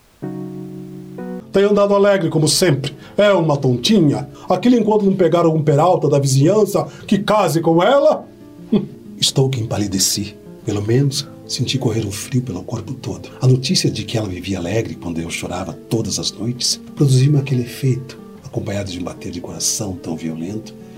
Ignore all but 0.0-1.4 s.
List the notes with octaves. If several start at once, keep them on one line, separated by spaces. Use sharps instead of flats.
C#3 F#3 D#4 F#4
F#3 B3 F#4 B4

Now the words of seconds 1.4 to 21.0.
Tem andado alegre, como sempre. É uma tontinha. Aquele enquanto não pegar algum peralta da vizinhança que case com ela? Estou que empalideci. Pelo menos Senti correr um frio pelo corpo todo. A notícia de que ela vivia alegre quando eu chorava todas as noites produziu-me aquele efeito, acompanhado de um bater de coração tão violento